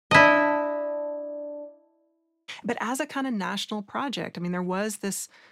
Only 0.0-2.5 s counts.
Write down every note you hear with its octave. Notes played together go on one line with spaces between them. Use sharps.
D4 E4 D#5 A5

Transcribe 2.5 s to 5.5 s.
but as a kind of national project I mean there was this